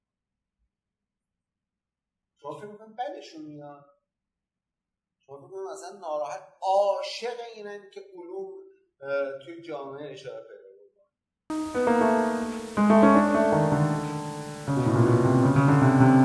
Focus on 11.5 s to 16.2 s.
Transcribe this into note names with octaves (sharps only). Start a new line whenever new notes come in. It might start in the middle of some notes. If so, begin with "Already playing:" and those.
Already playing: D#4
B3
A#3
A3
G#3
A3
C#4
D4
A3
D#3
D3
C#3
B2
A2
A#2
B2
C3
C#3
C#3
D3
C3
C3